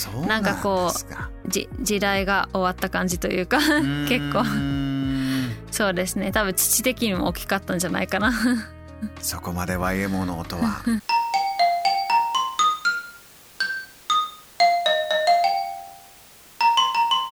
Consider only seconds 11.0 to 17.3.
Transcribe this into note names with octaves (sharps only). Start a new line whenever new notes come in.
A#5
G5
F5
G5
A#5
C6
D#6
F6
G6
D#6
F5
D#5
D#5
F5
G5
A#5
C6
A#5
C6